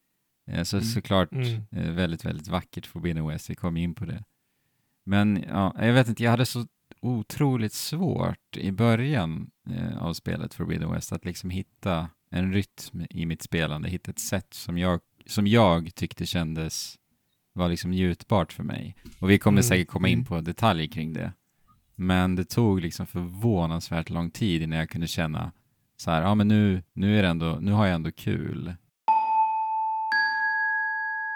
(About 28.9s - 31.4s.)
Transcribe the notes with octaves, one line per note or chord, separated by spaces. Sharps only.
A5
G#6